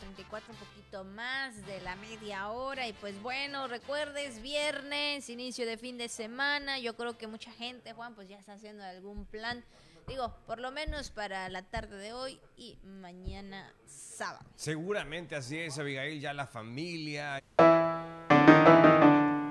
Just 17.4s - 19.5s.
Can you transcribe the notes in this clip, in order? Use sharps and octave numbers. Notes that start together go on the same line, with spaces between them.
E3 E4
D3 D4
D#3 D#4
E3 E4
D#3 D#4
D3 D4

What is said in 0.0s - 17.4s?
34, un poquito más de la media hora. Y pues bueno, recuerdes, viernes, inicio de fin de semana. Yo creo que mucha gente, Juan, pues ya está haciendo algún plan. Digo, por lo menos para la tarde de hoy y mañana sábado. Seguramente así es, Abigail, ya la familia